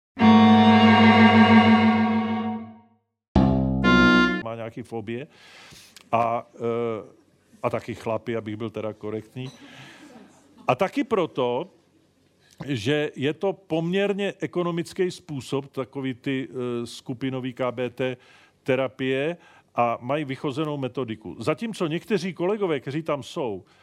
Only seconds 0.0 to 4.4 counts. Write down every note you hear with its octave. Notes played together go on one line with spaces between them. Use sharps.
G#2 A3 A#3 F#4
C2
B1 F4